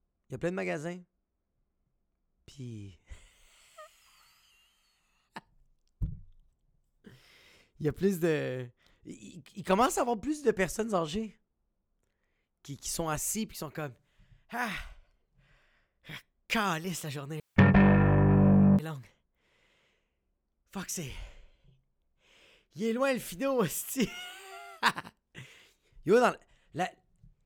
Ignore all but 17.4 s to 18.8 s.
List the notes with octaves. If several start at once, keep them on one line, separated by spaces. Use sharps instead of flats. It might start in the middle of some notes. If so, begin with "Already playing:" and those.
G2 C#3 F#3
G1 G2 G3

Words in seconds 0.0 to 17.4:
Il y a plein de magasins. Puis. Il y a plus de. Il, il commence à avoir plus de personnes âgées qui, qui sont assis puis qui sont comme. Ah! ah Calice, la journée